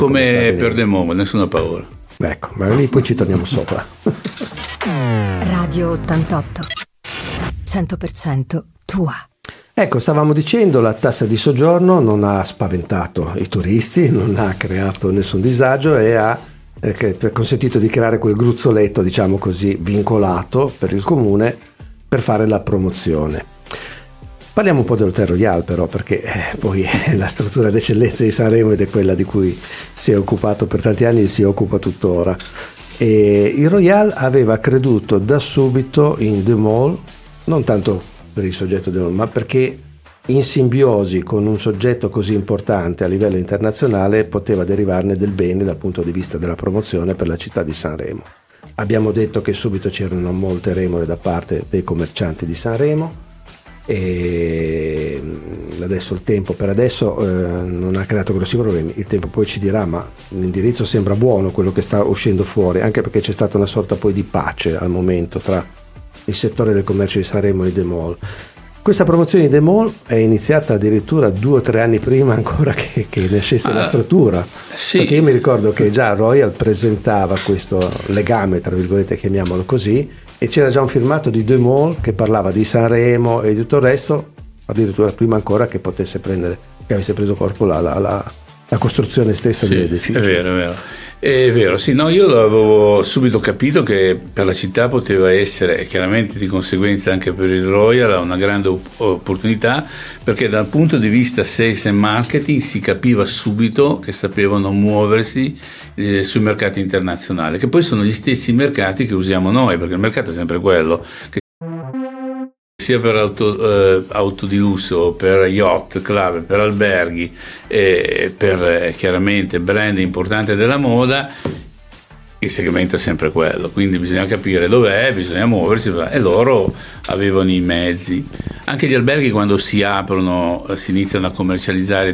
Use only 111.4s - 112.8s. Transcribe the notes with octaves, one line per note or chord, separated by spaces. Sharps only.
E3
E3
C3
C4